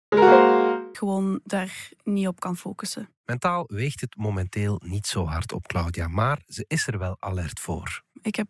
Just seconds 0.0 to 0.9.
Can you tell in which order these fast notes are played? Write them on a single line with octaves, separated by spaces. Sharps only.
G#3 A#4 F#4 A#3 C5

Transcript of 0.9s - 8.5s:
gewoon daar niet op kan focussen. Mentaal weegt het momenteel niet zo hard op Claudia, maar ze is er wel alert voor. Ik heb